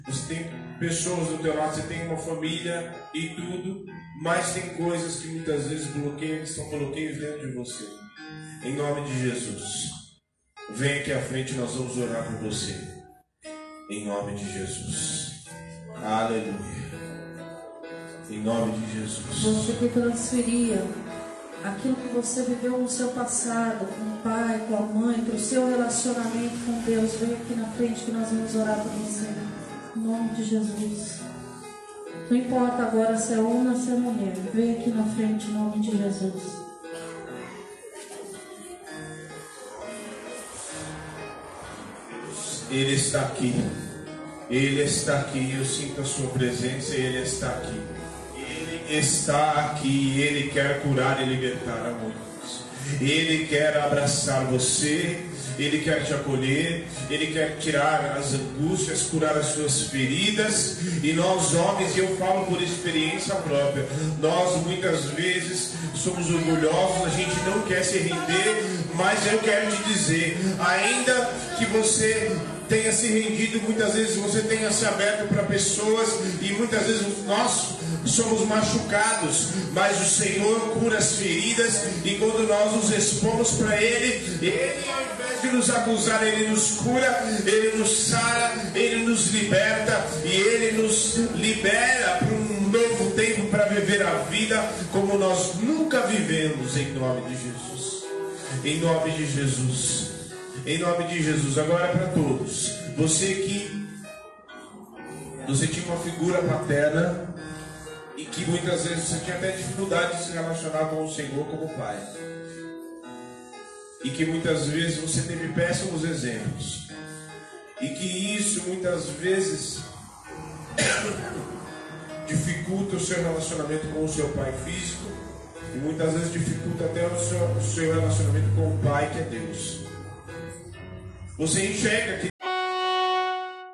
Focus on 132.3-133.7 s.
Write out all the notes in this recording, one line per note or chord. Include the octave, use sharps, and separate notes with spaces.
F#4 F#5